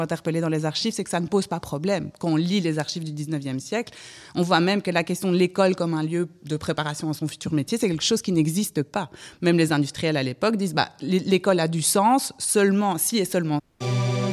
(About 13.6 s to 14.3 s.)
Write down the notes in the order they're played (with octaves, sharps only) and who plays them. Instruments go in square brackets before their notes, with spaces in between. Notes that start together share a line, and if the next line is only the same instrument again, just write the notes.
[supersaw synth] B2 G3 D6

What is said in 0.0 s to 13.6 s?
interpellé dans les archives, c'est que ça ne pose pas problème. Quand on lit les archives du 19e siècle, on voit même que la question de l'école comme un lieu de préparation à son futur métier, c'est quelque chose qui n'existe pas. Même les industriels à l'époque disent, bah, l'école a du sens seulement si et seulement